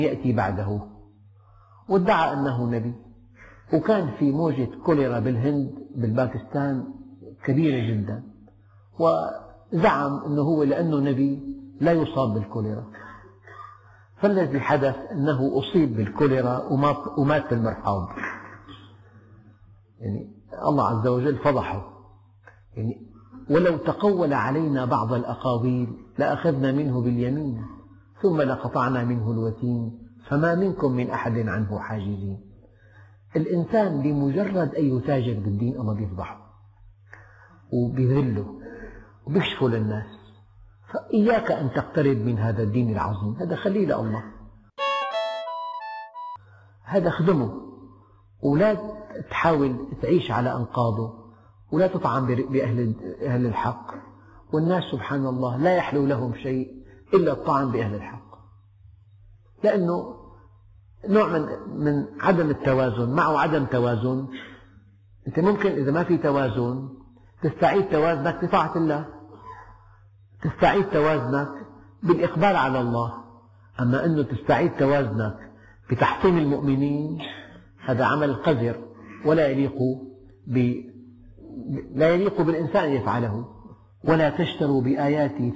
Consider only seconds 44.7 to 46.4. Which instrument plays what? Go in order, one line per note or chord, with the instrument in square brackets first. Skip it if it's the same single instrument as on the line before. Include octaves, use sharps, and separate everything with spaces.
[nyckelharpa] C#5 [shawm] A5
[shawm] A5
G5
[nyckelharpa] E5 [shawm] A5
[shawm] B5
B5
A5
B5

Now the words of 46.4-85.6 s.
هذا خدمه ولا تحاول تعيش على أنقاضه. ولا تطعن بأهل أهل الحق. والناس سبحان الله لا يحلو لهم شيء إلا الطعن بأهل الحق. لأنه نوع من من عدم التوازن. معه عدم توازن. أنت ممكن إذا ما في توازن تستعيد توازنك بطاعة الله. تستعيد توازنك بالإقبال على الله. أما أنه تستعيد توازنك بتحطيم المؤمنين هذا عمل قذر ولا يليق ب... لا يليق بالإنسان أن يفعله. ولا تشتروا بآياتي